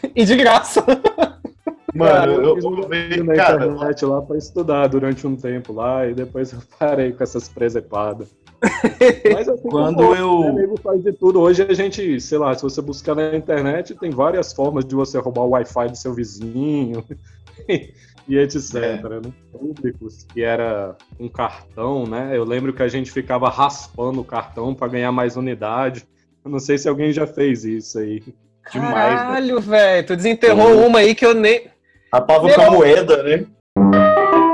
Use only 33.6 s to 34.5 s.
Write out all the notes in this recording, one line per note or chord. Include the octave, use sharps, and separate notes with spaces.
G2
D#5
G4
E4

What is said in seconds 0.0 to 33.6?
E de graça. Mano, Cara, eu, fiz eu, um eu, vídeo na cara, internet lá pra estudar durante um tempo lá e depois eu parei com essas presepadas. Mas assim, Quando como, eu- né, nego faz de tudo. Hoje a gente, sei lá, se você buscar na internet, tem várias formas de você roubar o Wi-Fi do seu vizinho e etc. É. Né? Públicos, que era um cartão, né? Eu lembro que a gente ficava raspando o cartão para ganhar mais unidade. Eu não sei se alguém já fez isso aí. Demais, Caralho, velho. Tu desenterrou uma aí que eu nem. rapava Meu- com a moeda, né?